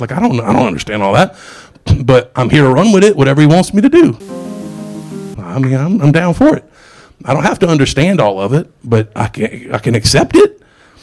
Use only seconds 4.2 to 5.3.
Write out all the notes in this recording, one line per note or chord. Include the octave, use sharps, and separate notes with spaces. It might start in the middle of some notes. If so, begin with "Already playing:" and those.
Already playing: G3
F3 C4
G#3
D#3
G#3
D#3
G3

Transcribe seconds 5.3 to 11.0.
I mean, I'm, I'm down for it. I don't have to understand all of it, but I can I can accept it.